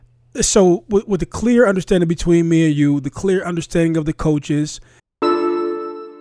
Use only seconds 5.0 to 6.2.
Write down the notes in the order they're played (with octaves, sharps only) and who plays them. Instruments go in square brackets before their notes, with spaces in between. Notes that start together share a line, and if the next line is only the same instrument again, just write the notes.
[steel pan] D4 A4 E6 [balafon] F4